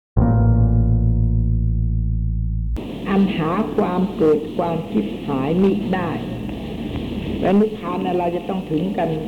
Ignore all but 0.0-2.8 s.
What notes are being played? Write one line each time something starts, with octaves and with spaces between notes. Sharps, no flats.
A1 A#2